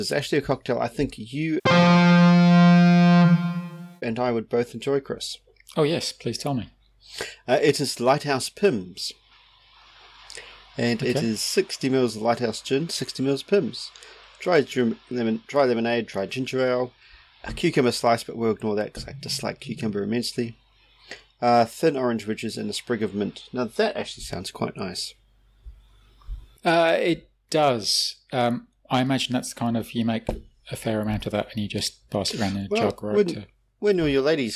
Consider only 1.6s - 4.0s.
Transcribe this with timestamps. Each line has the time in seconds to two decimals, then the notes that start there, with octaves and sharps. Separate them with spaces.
1.67 F3 C5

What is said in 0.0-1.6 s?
is actually a cocktail I think you